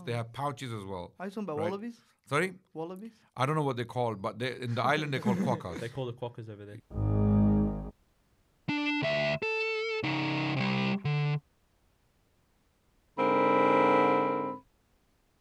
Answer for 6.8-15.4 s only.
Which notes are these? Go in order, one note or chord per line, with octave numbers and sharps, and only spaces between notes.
G#1 G#2
D4
D2 E5
A4
C#3 D#4
C3 G3
D3
G#2 D3 C4 A#4 B5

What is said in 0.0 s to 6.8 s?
They have pouches as well. Are you talking about Right. wallabies? Sorry, Wallabies? I don't know what they're called, but they in the island they're called quokkas. They call the quackers over there.